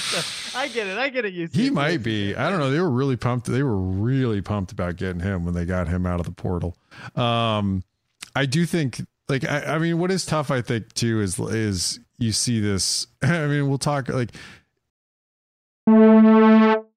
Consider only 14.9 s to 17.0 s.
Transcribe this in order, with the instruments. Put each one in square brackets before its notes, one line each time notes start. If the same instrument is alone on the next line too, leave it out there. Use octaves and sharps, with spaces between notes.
[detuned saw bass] A3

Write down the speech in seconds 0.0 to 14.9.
So I get it. I get it. UCLA. He might be. I don't know. They were really pumped. They were really pumped about getting him when they got him out of the portal. Um, I do think, like, I, I mean, what is tough, I think, too, is is you see this. I mean, we'll talk like